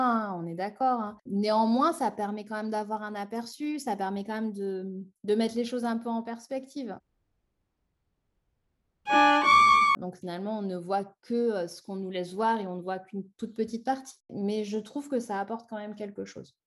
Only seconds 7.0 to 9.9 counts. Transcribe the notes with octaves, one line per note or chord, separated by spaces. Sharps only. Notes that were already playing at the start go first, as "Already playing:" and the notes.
D4 G#5
C#6 D6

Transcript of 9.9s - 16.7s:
Donc finalement, on ne voit que ce qu'on nous laisse voir et on ne voit qu'une toute petite partie. Mais je trouve que ça apporte quand même quelque chose.